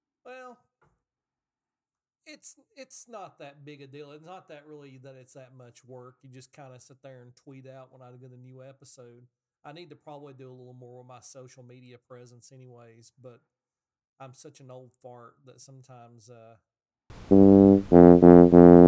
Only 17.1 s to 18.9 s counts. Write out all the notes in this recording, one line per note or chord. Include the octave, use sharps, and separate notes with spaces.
G2
F2
F2
F2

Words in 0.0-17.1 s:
Well, it's it's not that big a deal. It's not that really that it's that much work. You just kind of sit there and tweet out when I get a new episode. I need to probably do a little more with my social media presence, anyways. But I'm such an old fart that sometimes uh,